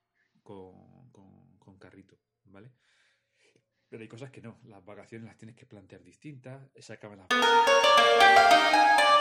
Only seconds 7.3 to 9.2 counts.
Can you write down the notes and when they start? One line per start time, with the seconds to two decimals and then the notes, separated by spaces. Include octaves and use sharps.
7.31 B3
7.42 A#4
7.67 C#5
7.84 D5
7.97 A#3
8.20 G4
8.36 F5
8.51 D#4
8.73 G#5
8.98 D5